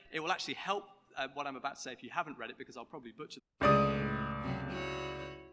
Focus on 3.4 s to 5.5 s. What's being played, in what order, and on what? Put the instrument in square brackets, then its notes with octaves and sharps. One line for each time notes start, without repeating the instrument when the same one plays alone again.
[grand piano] C#2 D5 D#6 [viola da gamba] D3 G#3 A3
[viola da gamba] A2
F#2 C3 F#3
E4 F#4 C#5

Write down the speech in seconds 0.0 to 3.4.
It will actually help uh, what I'm about to say if you haven't read it, because I'll probably butcher